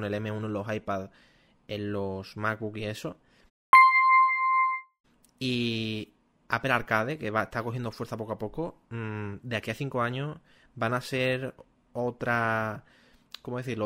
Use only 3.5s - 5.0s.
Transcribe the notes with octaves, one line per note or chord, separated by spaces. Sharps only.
C6 C7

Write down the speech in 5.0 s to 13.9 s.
Y Apple Arcade, que va, está cogiendo fuerza poco a poco, mmm, de aquí a cinco años van a ser otra, ¿cómo decirlo?